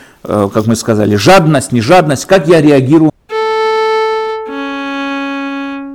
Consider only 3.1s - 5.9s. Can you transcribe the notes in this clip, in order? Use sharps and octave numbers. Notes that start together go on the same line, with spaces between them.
A4
C#4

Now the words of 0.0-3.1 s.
Э, как мы сказали, жадность, не жадность, как я реагирую